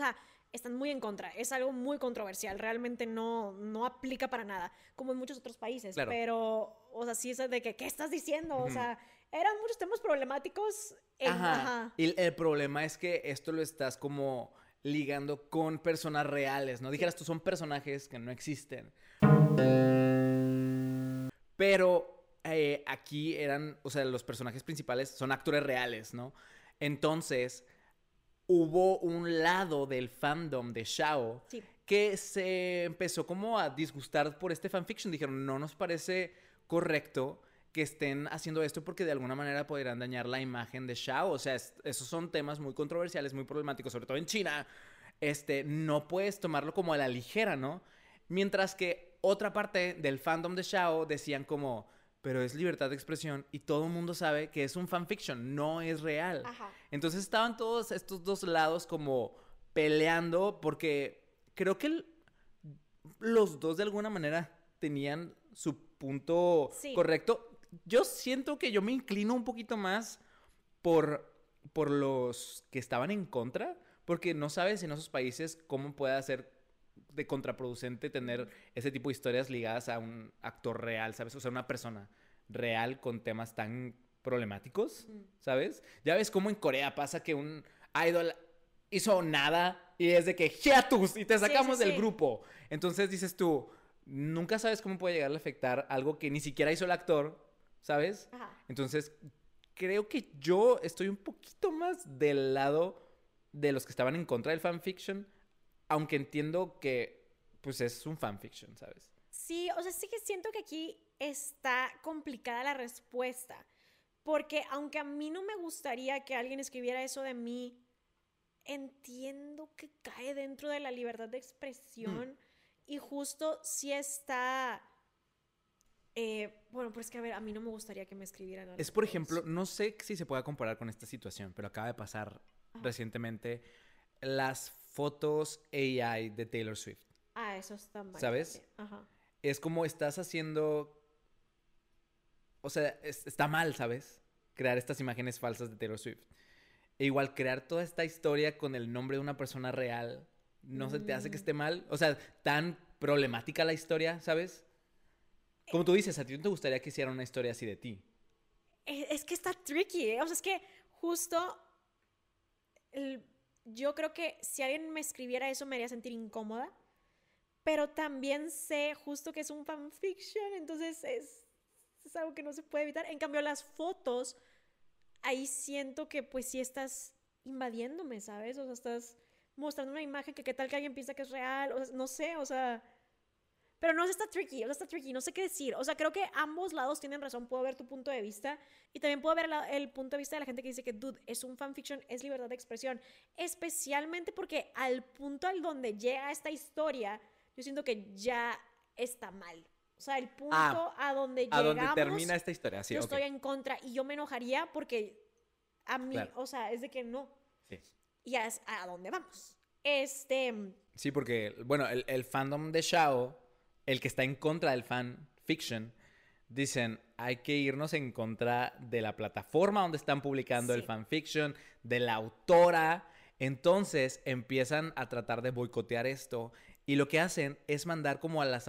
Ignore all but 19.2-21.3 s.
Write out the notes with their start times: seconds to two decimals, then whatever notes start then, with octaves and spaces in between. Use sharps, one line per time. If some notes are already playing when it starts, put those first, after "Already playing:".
19.22 D3 D#3 G#3
19.58 C3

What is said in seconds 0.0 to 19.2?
sea, están muy en contra. Es algo muy controversial. Realmente no, no aplica para nada, como en muchos otros países. Claro. Pero, o sea, sí es de que, ¿qué estás diciendo? O sea, eran muchos temas problemáticos. En, Ajá. ajá. Y el, el problema es que esto lo estás como ligando con personas reales, ¿no? Dijeras tú, son personajes que no existen.